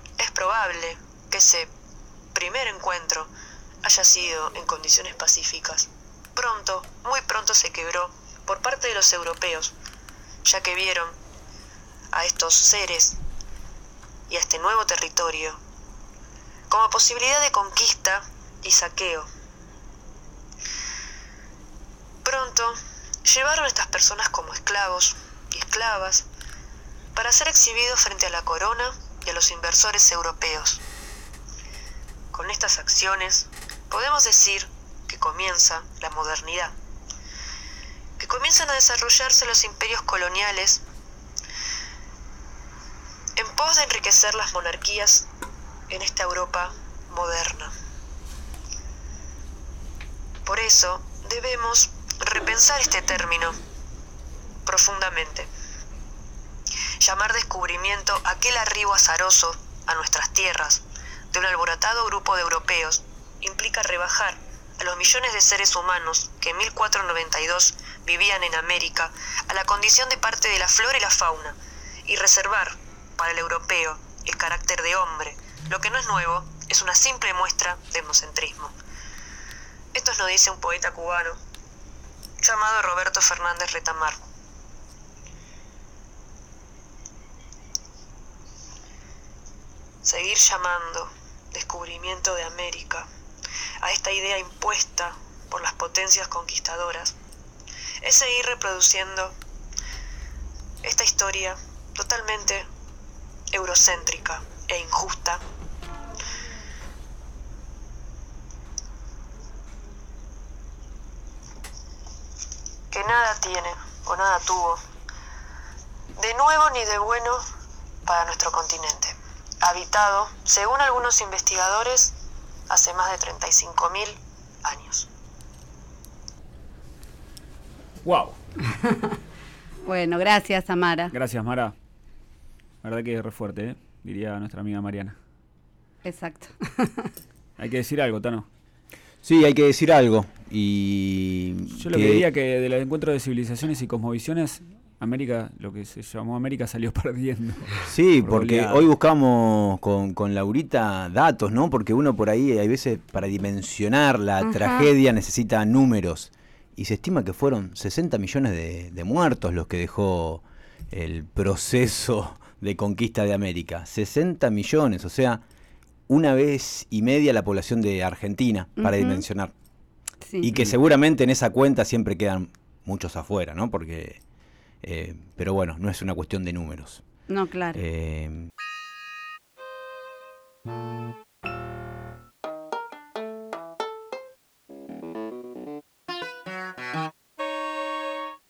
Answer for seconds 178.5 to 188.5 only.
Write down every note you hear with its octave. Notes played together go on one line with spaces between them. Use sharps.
D#6 G#6 A#6 D#7 F7
C5 D#5
A#2 A3 A4
D#1 F4 E6 E7
D#3
A#4
D4
A3
E3
A4
C5
C#2
D#1
E2
A2
B2
B2
B1
D3
F4
B4
F#3
B2
D#3
D#4 C#5